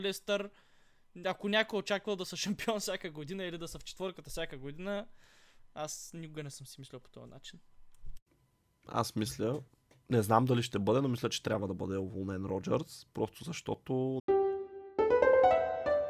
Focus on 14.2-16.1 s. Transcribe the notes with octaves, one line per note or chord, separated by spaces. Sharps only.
G4
A4
B4
C5
C5
F#5
E5
D5